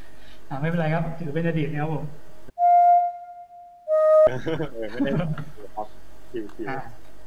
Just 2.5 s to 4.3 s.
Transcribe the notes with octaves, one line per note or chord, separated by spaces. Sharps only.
F5
D#5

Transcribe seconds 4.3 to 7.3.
เออไม่ได้ครับคิวคิวอ่า